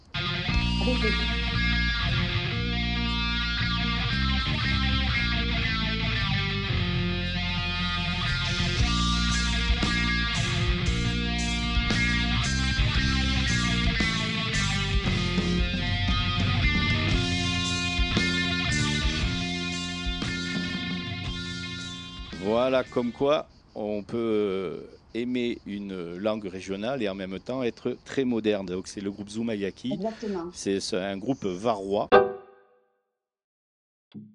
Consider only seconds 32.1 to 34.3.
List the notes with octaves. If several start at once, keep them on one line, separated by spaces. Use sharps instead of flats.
B3 F#4 G4 D#5 G5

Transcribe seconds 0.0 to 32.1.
Avec Voilà, comme quoi on peut euh, aimer une langue régionale et en même temps être très moderne. Donc c'est le groupe Zumayaki. Exactement. C'est un groupe varois.